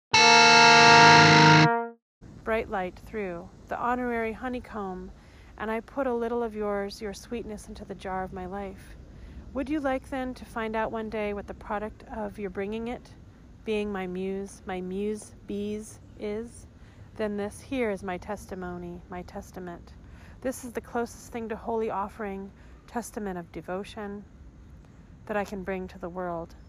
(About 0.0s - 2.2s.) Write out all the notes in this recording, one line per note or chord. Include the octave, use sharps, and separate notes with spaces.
D#3 A#3 A4